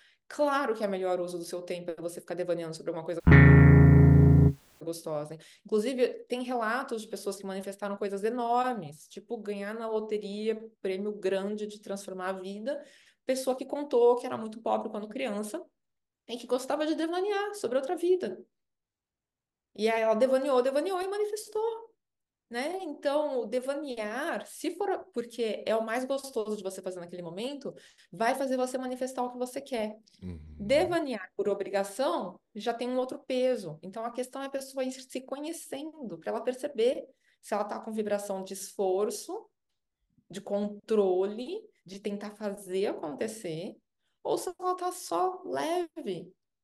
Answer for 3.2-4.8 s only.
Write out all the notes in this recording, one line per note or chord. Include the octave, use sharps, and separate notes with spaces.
E2 C#3